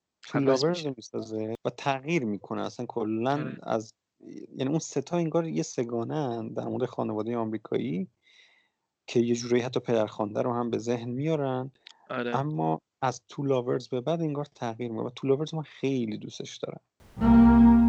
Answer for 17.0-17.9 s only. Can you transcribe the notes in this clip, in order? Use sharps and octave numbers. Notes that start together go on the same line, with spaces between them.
C2 A#3